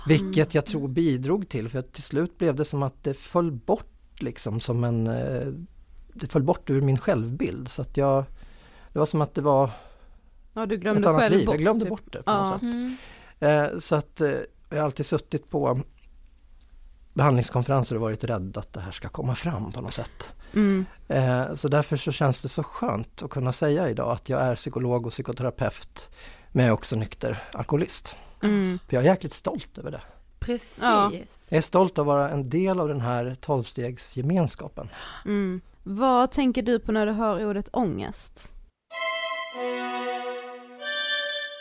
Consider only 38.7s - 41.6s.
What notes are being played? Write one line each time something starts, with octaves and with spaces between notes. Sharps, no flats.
E5 C6
B3 F#4
D5 G6 A6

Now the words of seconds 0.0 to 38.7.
Vilket jag tror bidrog till, för att till slut blev det som att det föll bort liksom som en... eh, Det föll bort ur min självbild så att jag... Det var som att det var Ja, du ett glömde annat själv liv, bort. jag glömde typ. bort det på Ja. något sätt. Mm. Eh, så att eh, jag har alltid suttit på behandlingskonferenser och varit rädd att det här ska komma fram på något sätt. Mm. Eh, så därför så känns det så skönt att kunna säga idag att jag är psykolog och psykoterapeut men jag är också nykter alkoholist. Mm. För jag är jäkligt stolt över det. Precis. Ja. Jag är stolt att vara en del av den här tolvstegsgemenskapen. Mm. Vad tänker du på när du hör ordet ångest?